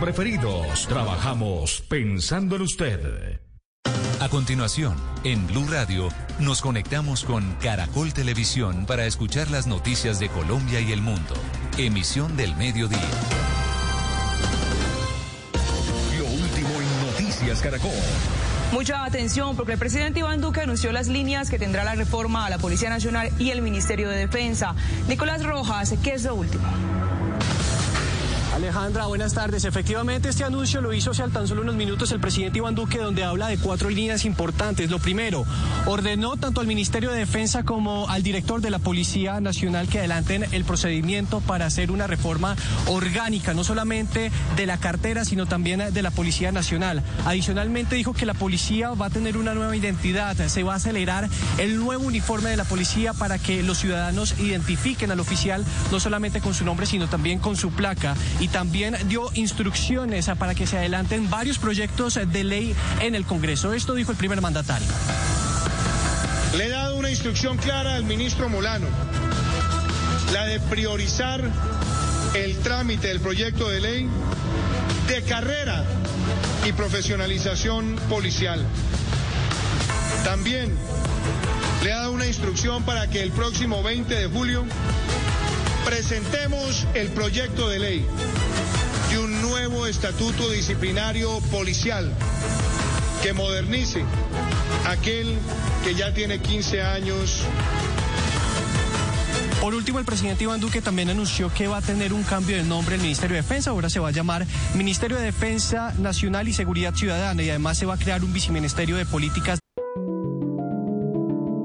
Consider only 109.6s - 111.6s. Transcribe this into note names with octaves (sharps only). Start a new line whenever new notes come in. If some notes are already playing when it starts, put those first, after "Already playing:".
B4
F#3
E4
C#3
D4
F5
G#3
G#3
D3
E4
D4
A3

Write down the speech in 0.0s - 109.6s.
preferidos. Trabajamos pensando en usted. A continuación, en Blue Radio, nos conectamos con Caracol Televisión para escuchar las noticias de Colombia y el mundo. Emisión del mediodía. Caracol. Mucha atención porque el presidente Iván Duque anunció las líneas que tendrá la reforma a la Policía Nacional y el Ministerio de Defensa. Nicolás Rojas, ¿qué es lo último? Alejandra, buenas tardes. Efectivamente, este anuncio lo hizo hace tan solo unos minutos el presidente Iván Duque, donde habla de cuatro líneas importantes. Lo primero, ordenó tanto al Ministerio de Defensa como al director de la Policía Nacional que adelanten el procedimiento para hacer una reforma orgánica, no solamente de la cartera, sino también de la Policía Nacional. Adicionalmente, dijo que la policía va a tener una nueva identidad, se va a acelerar el nuevo uniforme de la policía para que los ciudadanos identifiquen al oficial no solamente con su nombre, sino también con su placa. También dio instrucciones para que se adelanten varios proyectos de ley en el Congreso. Esto dijo el primer mandatario. Le he dado una instrucción clara al ministro Molano, la de priorizar el trámite del proyecto de ley de carrera y profesionalización policial. También le he dado una instrucción para que el próximo 20 de julio presentemos el proyecto de ley de un nuevo estatuto disciplinario policial que modernice aquel que ya tiene 15 años. Por último, el presidente Iván Duque también anunció que va a tener un cambio de nombre el Ministerio de Defensa. Ahora se va a llamar Ministerio de Defensa Nacional y Seguridad Ciudadana y además se va a crear un viceministerio de Políticas